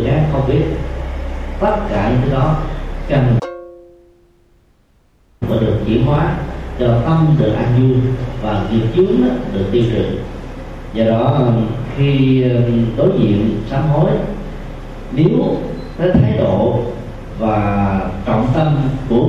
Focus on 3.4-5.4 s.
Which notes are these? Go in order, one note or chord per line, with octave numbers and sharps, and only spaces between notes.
F4 C5 C#5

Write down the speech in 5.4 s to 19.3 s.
phải được chuyển hóa cho tâm được an vui và nghiệp chướng được tiêu trừ. Do đó, khi um, đối diện sám hối, nếu cái thái độ và trọng tâm của